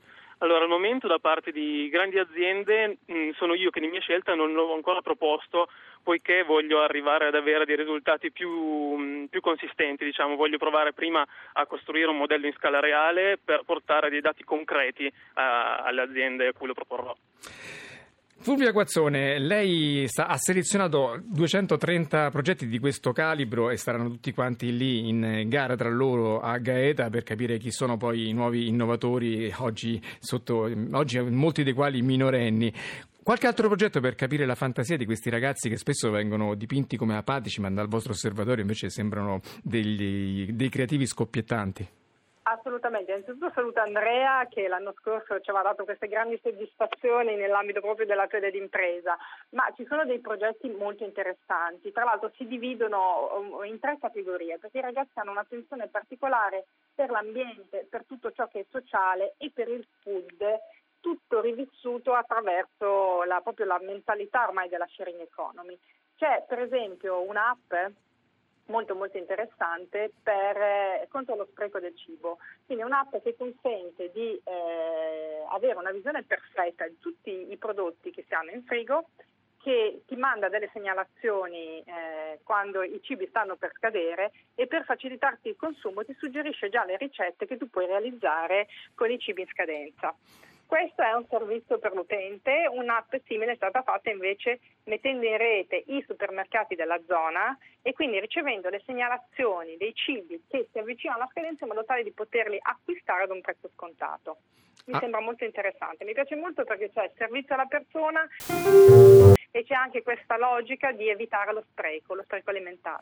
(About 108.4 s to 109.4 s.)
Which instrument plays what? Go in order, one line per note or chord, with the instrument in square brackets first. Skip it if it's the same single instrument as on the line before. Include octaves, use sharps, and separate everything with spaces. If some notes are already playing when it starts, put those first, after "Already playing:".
[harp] F4
G4
A#2
G2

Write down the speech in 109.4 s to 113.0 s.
e c'è anche questa logica di evitare lo spreco, lo spreco alimentare.